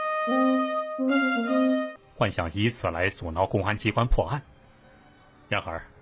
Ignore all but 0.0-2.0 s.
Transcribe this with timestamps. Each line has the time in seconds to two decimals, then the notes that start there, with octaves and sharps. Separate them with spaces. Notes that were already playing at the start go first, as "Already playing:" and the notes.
Already playing: D#5
0.27 A#3
0.31 C4
0.98 C4
1.10 C#4 F5
1.22 C4
1.35 A#3
1.48 C4 D#5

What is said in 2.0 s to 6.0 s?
幻想以此来阻挠公安机关破案。然而，